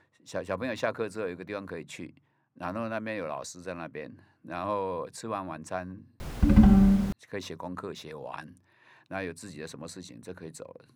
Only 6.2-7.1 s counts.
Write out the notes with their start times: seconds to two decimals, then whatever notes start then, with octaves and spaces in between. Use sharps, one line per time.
6.42 D4
6.49 F#3
6.56 G#3
6.63 G3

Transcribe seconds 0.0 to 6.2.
小小朋友下课之后有个地方可以去，然后那边有老师在那边，然后吃完晚餐